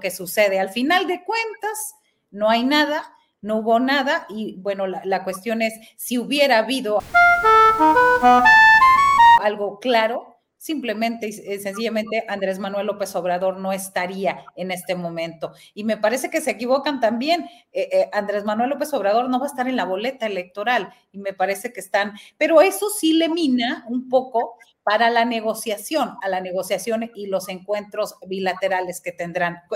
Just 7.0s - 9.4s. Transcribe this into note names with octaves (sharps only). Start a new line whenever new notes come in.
F5
A4
D#4
B4
B3
A5
C6
C#6
A#5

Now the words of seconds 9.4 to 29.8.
algo claro, simplemente y sencillamente Andrés Manuel López Obrador no estaría en este momento. Y me parece que se equivocan también. Eh, eh, Andrés Manuel López Obrador no va a estar en la boleta electoral y me parece que están, pero eso sí le mina un poco para la negociación, a la negociación y los encuentros bilaterales que tendrán.